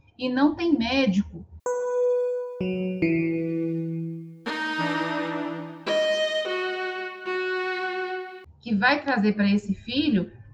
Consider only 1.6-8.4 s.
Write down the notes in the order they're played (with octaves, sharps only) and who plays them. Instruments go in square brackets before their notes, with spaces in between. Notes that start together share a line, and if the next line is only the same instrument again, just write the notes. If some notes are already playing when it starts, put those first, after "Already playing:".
[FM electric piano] B4
F#3
E3
[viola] D#4
[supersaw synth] E3 D4
[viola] D#5
F#4
F#4